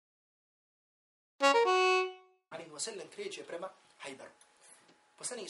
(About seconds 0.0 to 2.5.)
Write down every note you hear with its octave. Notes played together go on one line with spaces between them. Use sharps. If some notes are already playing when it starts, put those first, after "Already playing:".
C#4
A#4
F#4